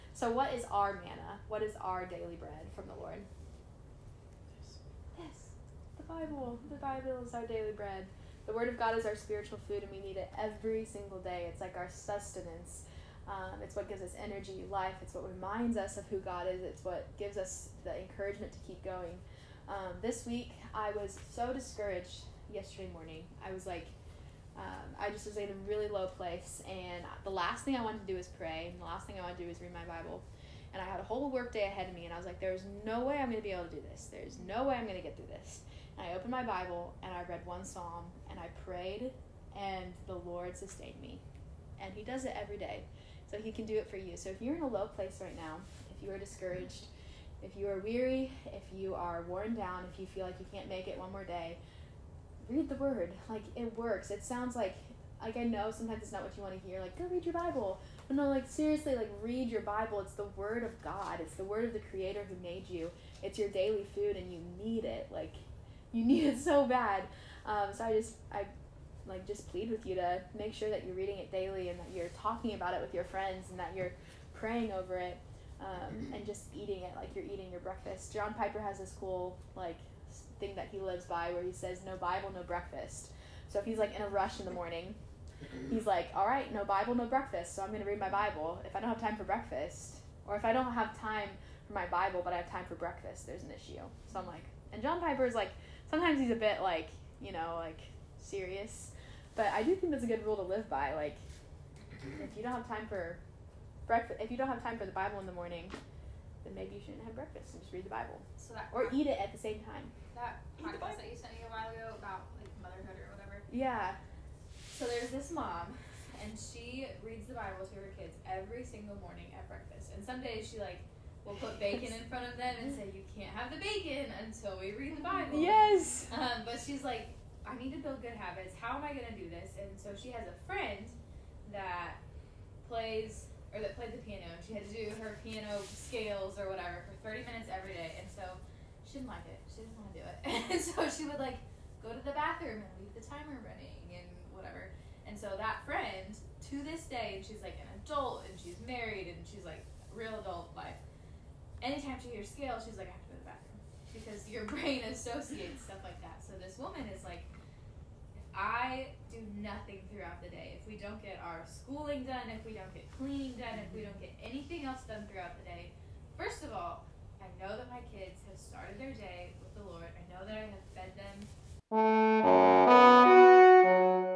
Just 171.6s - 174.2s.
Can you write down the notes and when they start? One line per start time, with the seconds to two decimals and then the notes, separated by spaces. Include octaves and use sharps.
171.72 A3
172.23 F#2
172.67 B3
173.05 F#4
173.64 F#3